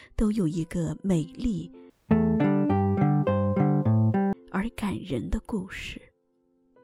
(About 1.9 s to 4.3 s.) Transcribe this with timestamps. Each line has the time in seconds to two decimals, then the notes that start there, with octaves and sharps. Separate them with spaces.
2.11 E2 A3
2.40 D3 G3 D4
2.69 G2 G4
2.97 D3 G3
3.27 G2 C5
3.56 D3 G3
3.85 A2
4.14 G3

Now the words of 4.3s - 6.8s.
而感人的故事，